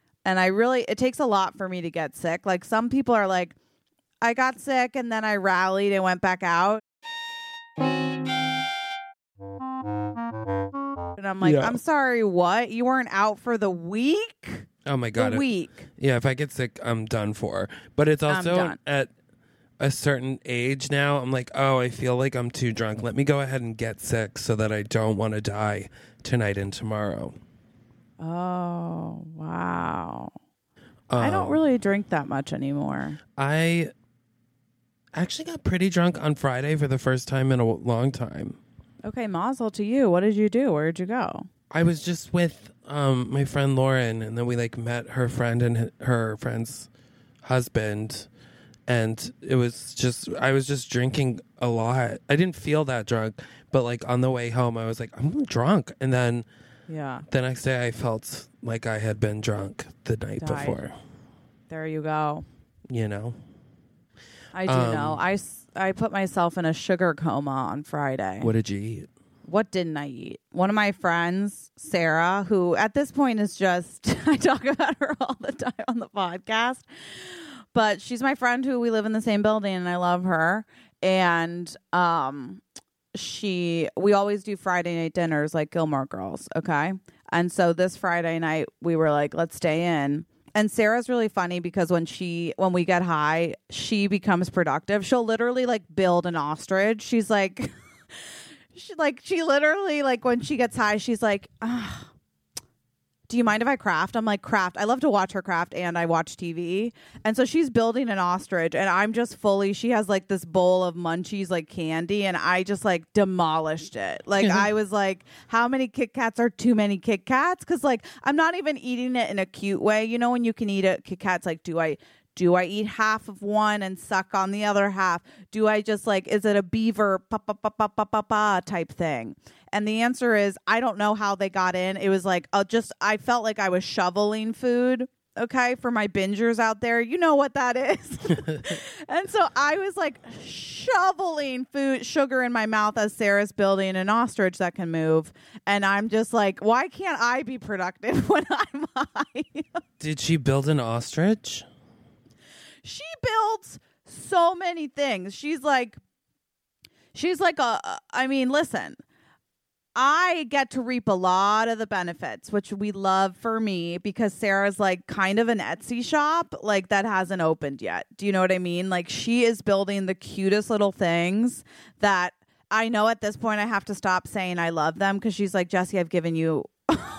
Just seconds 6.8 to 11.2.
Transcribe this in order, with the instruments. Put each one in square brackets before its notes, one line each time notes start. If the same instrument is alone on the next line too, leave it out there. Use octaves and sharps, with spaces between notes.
[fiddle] A#5
[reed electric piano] D#3 C4 [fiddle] C#4 F#4
[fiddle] F5 G5
[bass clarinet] G2
C4
G#2
A#3
A2
G2
C#4
F2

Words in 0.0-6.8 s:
and I really, it takes a lot for me to get sick. Like some people are like, I got sick and then I rallied and went back out.